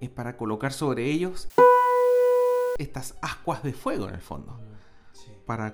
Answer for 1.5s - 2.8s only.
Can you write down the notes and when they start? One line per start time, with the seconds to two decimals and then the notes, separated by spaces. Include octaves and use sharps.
1.58 B4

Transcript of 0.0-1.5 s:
Es para colocar sobre ellos